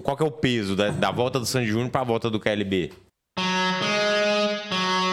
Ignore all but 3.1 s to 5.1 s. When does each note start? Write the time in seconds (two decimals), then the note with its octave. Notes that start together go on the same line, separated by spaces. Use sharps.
3.38 F#3
3.82 G#3
4.72 F#3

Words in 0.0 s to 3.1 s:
Qual que é o peso da, da volta do Sandy Júnior pra volta do KLB?